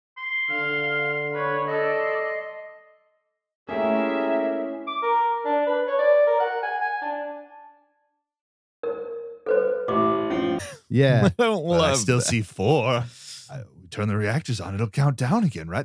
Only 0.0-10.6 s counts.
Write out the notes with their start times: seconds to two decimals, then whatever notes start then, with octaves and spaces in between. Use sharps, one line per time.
0.18 C6
0.50 D3 F5
1.33 B4 C#5
1.67 A4 D5 D#5
1.99 C6
3.69 A3 A#3 C#4 E4 G4 G#4 A#4 E5
4.87 D6
5.03 A#4
5.45 D4
5.67 B4
5.87 C#5
5.99 D5
6.27 A#4
6.40 F#5
6.63 G#5
6.81 G#5
7.02 D4
8.83 A#4
9.46 A4 B4 C5
9.88 A1 D6
10.30 F3 C#4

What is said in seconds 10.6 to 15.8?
Yeah. I don't But love I still that. see four. I, we turn the reactors on, it'll count down again, right?